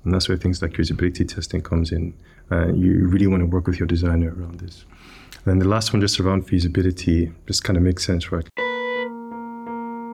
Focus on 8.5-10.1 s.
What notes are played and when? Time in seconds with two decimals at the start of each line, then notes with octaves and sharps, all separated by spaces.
8.58 A#3 B4
8.96 A#3
9.31 A#3
9.66 A#3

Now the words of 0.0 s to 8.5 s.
And that's where things like usability testing comes in. Uh, you really want to work with your designer around this. And then the last one, just around feasibility, just kind of makes sense, right?